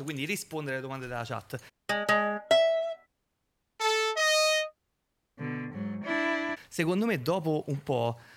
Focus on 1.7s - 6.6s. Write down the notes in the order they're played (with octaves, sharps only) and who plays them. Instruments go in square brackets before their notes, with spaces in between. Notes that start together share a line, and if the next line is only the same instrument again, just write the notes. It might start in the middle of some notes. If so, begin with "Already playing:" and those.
[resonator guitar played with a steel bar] G#3
G#3
E5
[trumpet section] A4
D#5
[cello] B2 D3
G#2 F#3
D4 E4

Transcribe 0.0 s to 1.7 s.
quindi rispondere alle domande della chat.